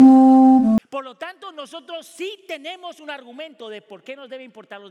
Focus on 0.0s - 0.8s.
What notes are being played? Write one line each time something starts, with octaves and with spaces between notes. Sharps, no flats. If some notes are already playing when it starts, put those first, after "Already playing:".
Already playing: C4
A3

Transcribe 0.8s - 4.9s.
Por lo tanto, nosotros sí tenemos un argumento de por qué nos debe importar los